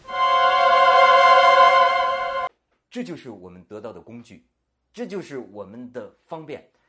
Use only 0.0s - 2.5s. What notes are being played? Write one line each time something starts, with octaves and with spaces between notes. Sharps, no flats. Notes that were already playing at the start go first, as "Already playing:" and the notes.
C5 C#5 F5 F#5 C6